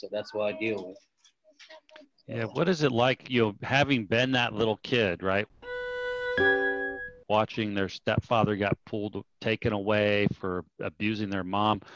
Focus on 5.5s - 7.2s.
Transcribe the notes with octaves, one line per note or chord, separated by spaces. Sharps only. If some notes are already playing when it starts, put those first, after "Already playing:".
B4
C#4 G4 G#6